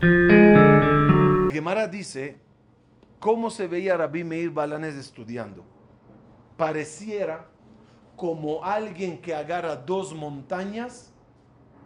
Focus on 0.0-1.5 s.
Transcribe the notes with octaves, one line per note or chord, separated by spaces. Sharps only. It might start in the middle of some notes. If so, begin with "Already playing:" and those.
F3
G#3
D3
D3
F#3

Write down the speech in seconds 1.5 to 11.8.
Gemara dice cómo se veía Rabbi Meir Balanes estudiando. Pareciera como alguien que agarra dos montañas